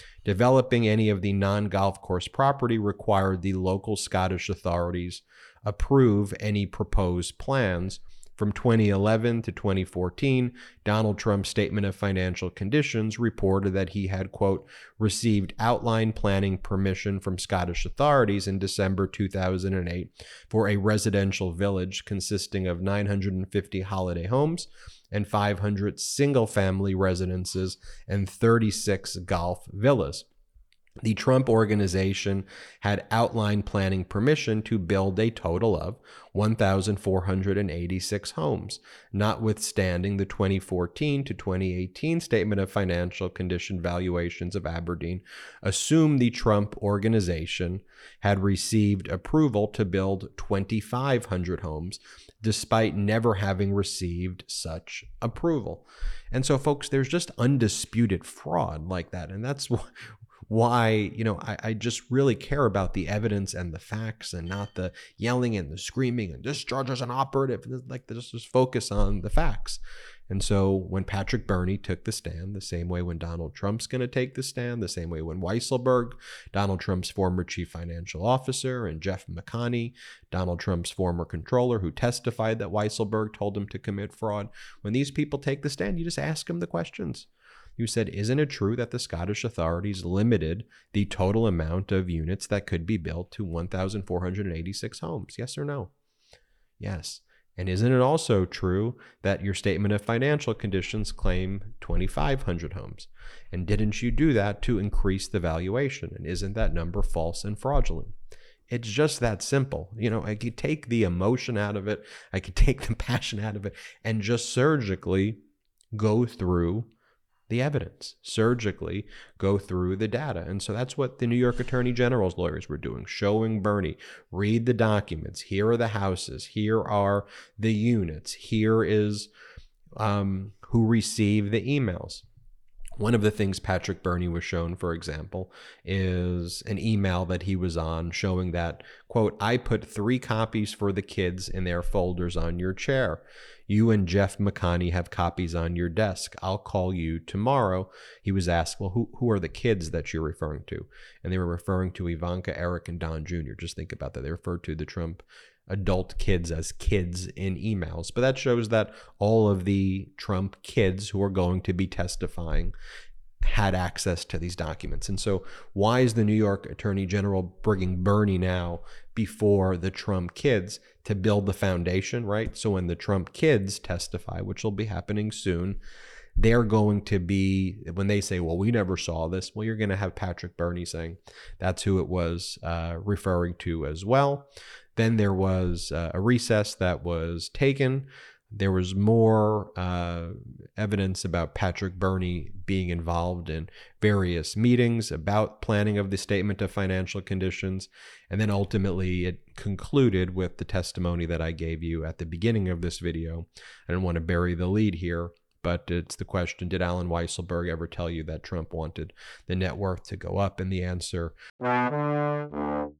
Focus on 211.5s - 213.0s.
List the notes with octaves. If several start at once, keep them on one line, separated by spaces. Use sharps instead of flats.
B2
D3
D2